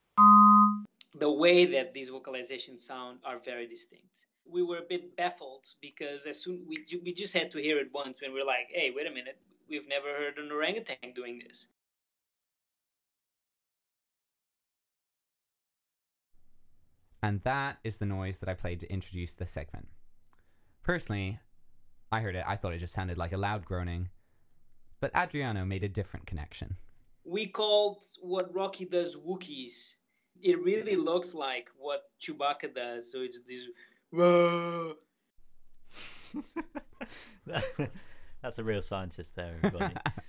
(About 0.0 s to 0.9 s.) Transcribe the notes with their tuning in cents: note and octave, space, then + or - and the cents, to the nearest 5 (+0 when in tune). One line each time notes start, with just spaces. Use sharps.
G#3 +0 C6 -25 D#6 +0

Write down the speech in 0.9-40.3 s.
The way that these vocalizations sound are very distinct. We were a bit baffled because as soon we we just had to hear it once when we were like, "Hey, wait a minute, we've never heard an orangutan doing this." And that is the noise that I played to introduce the segment. Personally, I heard it, I thought it just sounded like a loud groaning, but Adriano made a different connection. We called what Rocky does Wookiees. It really looks like what Chewbacca does, so it's this. That's a real scientist there, everybody.